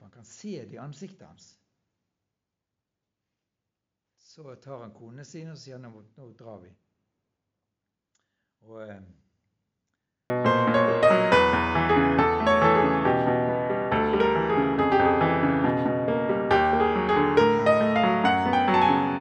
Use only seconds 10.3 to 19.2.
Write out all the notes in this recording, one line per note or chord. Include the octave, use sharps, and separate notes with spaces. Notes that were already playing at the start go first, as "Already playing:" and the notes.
Already playing: B2
A#2 C5
A#2
C#5
A#3
D#5
F#3
E2 B4
E2
E3
G#4
C#3
E2 A4
A3
C#5
E3 A4
G#4
C#3
B2 G4
B2
B3
G3
D2 A4
G3
A#4
E3
G#4
C#3
F2 G#4
G4
F2
G#4
E3
C#3
B2
B2
A#3
G3
D#2 G4
A#3
G#4
F#3
G#4
D3
A2 A#4
A2
D#5
A3
F5
F#3
F#2 F#5
B3
G5
F#3
A5
G#5
C#3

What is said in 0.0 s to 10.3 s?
han kan se det i ansiktet hans, så tar han konene sine og sier nå, nå drar vi. Og eh,